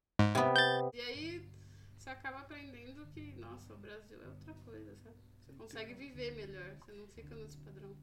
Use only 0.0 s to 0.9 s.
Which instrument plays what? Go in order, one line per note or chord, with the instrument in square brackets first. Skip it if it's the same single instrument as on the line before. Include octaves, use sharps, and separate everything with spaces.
[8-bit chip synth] G#2
[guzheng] C3 B3
[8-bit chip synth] G6 A6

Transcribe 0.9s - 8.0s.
E aí você acaba aprendendo que, nossa, o Brasil é outra coisa, sabe? Você consegue viver melhor, você não fica nesse padrão.